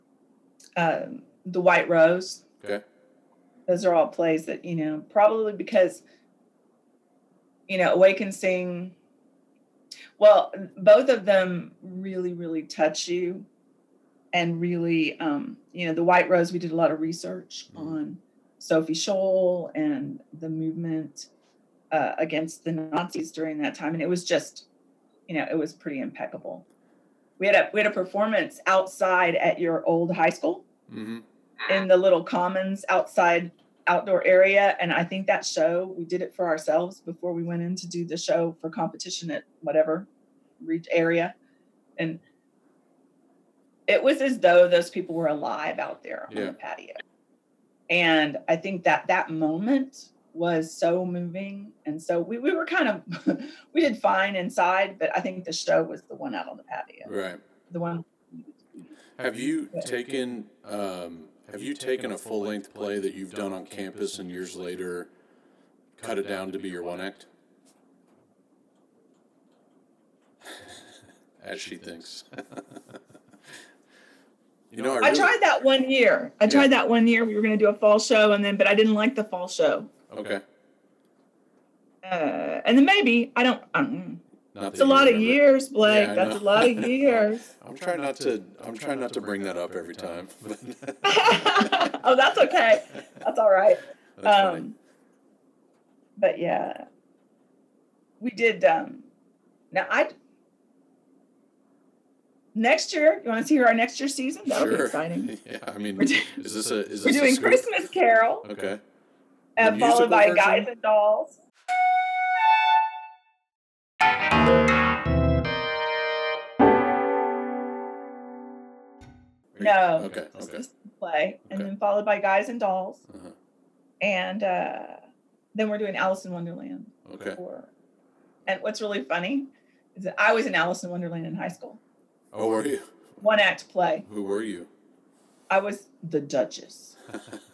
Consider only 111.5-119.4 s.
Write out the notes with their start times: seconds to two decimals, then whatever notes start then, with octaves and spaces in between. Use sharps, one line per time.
111.69 F#5
112.37 A5
114.01 B3 G4 A4 F#5 A5 F6
114.19 G3 D#4 G4
114.31 D#2 E3 D#7
114.47 A#4 C5
114.68 G3 C#4 F#4 E6 C7
115.06 D#2 B2 E3 C4 E5
115.45 A#4 D5 D#5 G5 C6
116.59 B3 C#4 G4 A4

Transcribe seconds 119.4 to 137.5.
You- No. Okay. just Okay. this play, and then followed by Guys and Dolls, Uh-huh. and uh, then we're doing Alice in Wonderland. Okay. For, and what's really funny is that I was in Alice in Wonderland in high school, Oh, were you? one act play. Who were you? I was the Duchess.